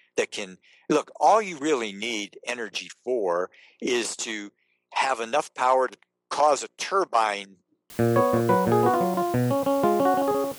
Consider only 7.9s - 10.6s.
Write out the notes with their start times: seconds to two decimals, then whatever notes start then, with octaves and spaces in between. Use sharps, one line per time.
7.99 A#2
8.16 B3 C#5
8.33 A#2
8.49 F#3 B4
8.67 A#2 G#4
8.83 B3 F#4
8.94 F4
9.00 F#3
9.17 F4
9.34 B2
9.51 C#4
9.66 C#4
9.83 G#3 F4
10.00 C#4
10.05 F#4
10.17 C#4
10.28 G#4
10.34 C#4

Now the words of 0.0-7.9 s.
that can look. All you really need energy for is to have enough power to cause a turbine